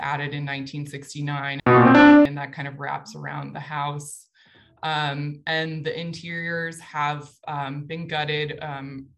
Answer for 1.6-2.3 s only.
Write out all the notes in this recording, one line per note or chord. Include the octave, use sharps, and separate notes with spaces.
B2
A#2
C4
D4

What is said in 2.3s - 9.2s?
and that kind of wraps around the house. Um, and the interiors have um, been gutted um,